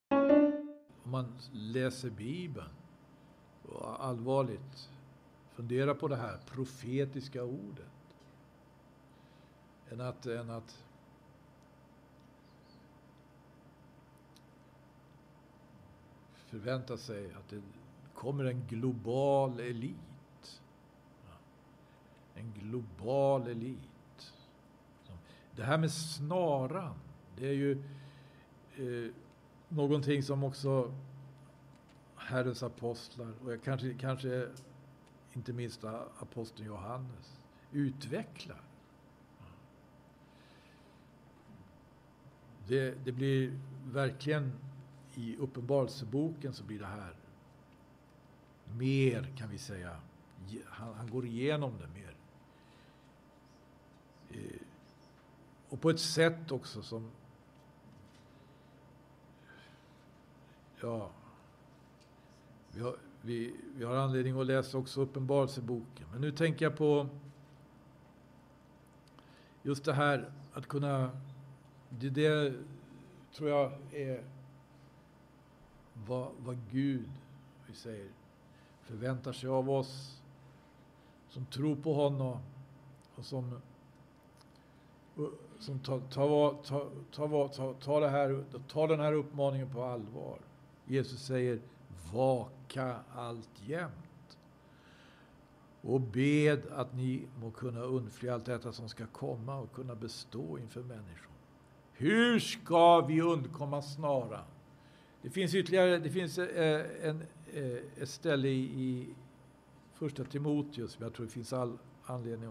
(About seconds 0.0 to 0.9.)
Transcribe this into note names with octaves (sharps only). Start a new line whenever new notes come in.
C#4
D4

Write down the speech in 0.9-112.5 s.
om man läser Bibeln och allvarligt fundera på det här profetiska ordet än att, än att förvänta sig att det kommer en global elit. En global elit. det här med snaran, det är ju eh, någonting som också Herrens apostlar, och kanske, kanske inte minst aposteln Johannes, utvecklar. Det, det blir verkligen i Uppenbarelseboken så blir det här mer, kan vi säga. Han, han går igenom det mer. Eh, och på ett sätt också som... Ja... Vi har, vi, vi har anledning att läsa också Uppenbarelseboken. Men nu tänker jag på just det här att kunna... Det, det tror jag är vad, vad Gud, vi säger, förväntar sig av oss som tror på honom och som, som tar, tar, tar, tar, tar, tar, det här, tar den här uppmaningen på allvar. Jesus säger vaka alltjämt och bed att ni må kunna undfly allt detta som ska komma och kunna bestå inför människor. Hur ska vi undkomma snaran? Det finns ytterligare det finns eh, en, eh, ett ställe i, i första Timoteus som jag tror det finns all anledning